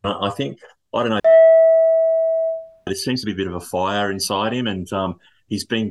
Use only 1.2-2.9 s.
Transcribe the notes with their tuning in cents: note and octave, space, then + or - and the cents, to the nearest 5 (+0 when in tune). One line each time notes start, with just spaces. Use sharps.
E5 -20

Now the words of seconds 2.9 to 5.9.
There seems to be a bit of a fire inside him, and um, he's been